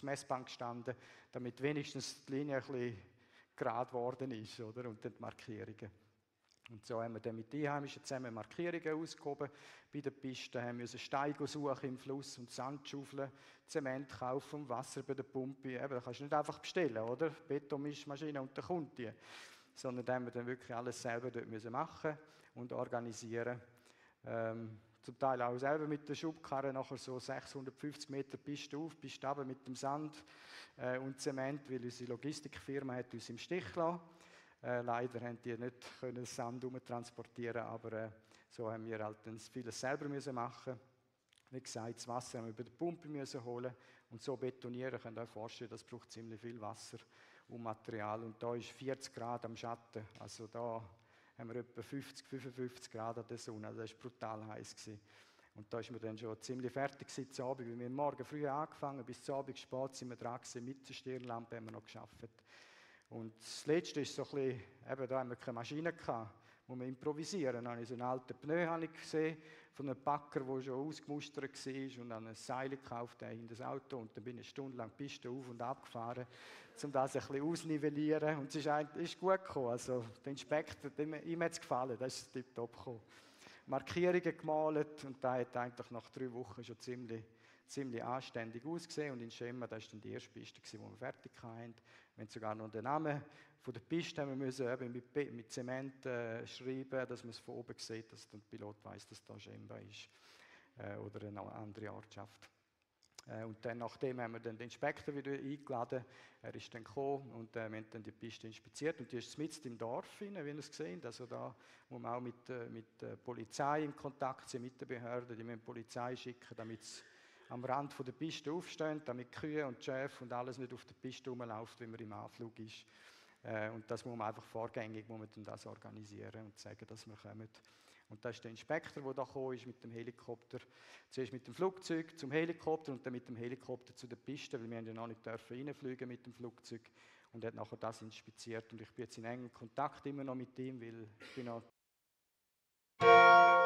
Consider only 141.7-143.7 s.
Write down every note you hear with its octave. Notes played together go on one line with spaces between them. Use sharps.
F3 A#4 C#6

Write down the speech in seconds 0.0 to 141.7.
Messband gestanden, damit wenigstens die Linie ein bisschen gerade geworden ist, oder? Und dann die Markierungen. Und so haben wir dann mit den Einheimischen zusammen Markierungen ausgehoben. Bei den Pisten haben wir Steige suchen im Fluss und Sand schaufeln, Zement kaufen Wasser bei der Pumpe. Eben, das kannst du nicht einfach bestellen, oder? Betonmischmaschine und dann kommt die sondern da haben wir dann wirklich alles selber dort müssen machen und organisieren. Ähm, zum Teil auch selber mit der Schubkarre nachher so 650 Meter Piste auf, Piste runter mit dem Sand äh, und Zement, weil unsere Logistikfirma hat uns im Stich gelassen. Äh, leider haben die nicht können Sand transportieren, aber äh, so haben wir halt vieles selber müssen machen. Wie gesagt, das Wasser haben wir über die Pumpe müssen holen und so betonieren. Ihr könnt euch vorstellen, das braucht ziemlich viel Wasser und Material. Und da ist 40 Grad am Schatten. Also da haben wir etwa 50, 55 Grad an der Sonne. Also das war brutal heiß. Gewesen. Und da ist wir dann schon ziemlich fertig gewesen, Abend, weil wir morgen früh angefangen, bis zu Abend spät sind wir dran gewesen, mit der Stirnlampe haben wir noch geschafft. Und das Letzte ist so ein bisschen, eben da haben wir keine Maschine gehabt wo wir improvisieren. Dann habe ich so einen alten Pneu gesehen von einem Backer, der schon ausgemustert war und dann ein Seil gekauft in das Auto und dann bin ich stundenlang die Piste auf und ab gefahren, um das ein bisschen ausnivellieren und es ist, ist gut gekommen. Also der Inspektor, ihm hat es gefallen, das ist tiptop gekommen. Markierungen gemalt und da hat eigentlich nach drei Wochen schon ziemlich ziemlich anständig ausgesehen. Und in Schemmer, das war dann die erste Piste, die wir fertig hatten. Wir haben sogar noch den Namen von der Piste haben müssen eben mit, mit Zement äh, schreiben, dass man es von oben sieht, dass der Pilot weiß, dass da Schemba ist. Äh, oder eine andere Ortschaft. Äh, und dann, nachdem haben wir dann den Inspektor wieder eingeladen. Er ist dann gekommen und äh, wir haben dann die Piste inspiziert. Und die ist mitten im Dorf, rein, wie ihr es gesehen Also da muss man auch mit, äh, mit der Polizei in Kontakt sein, mit den Behörden. Die müssen die Polizei schicken, damit es am Rand der Piste aufstehen, damit Kühe und Schäfe und alles nicht auf der Piste rumläuft, wenn man im Anflug ist. Äh, und das muss man einfach vorgängig muss man das organisieren und sagen, dass wir kommen. Und das ist der Inspektor, der da gekommen ist mit dem Helikopter. Zuerst mit dem Flugzeug zum Helikopter und dann mit dem Helikopter zu der Piste, weil wir ja noch nicht dürfen reinfliegen mit dem Flugzeug. Und hat nachher das inspiziert. Und ich bin jetzt in engem Kontakt immer noch mit ihm, weil ich bin noch